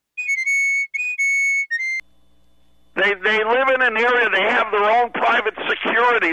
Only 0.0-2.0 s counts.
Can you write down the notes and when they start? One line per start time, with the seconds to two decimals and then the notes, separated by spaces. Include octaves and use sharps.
0.18 D#7
0.27 C#7
0.36 C7
0.45 C#7
0.94 C#7
0.98 D#7
1.18 C#7
1.71 A#6
1.78 C7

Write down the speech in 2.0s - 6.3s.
They they live in an area. They have their own private security.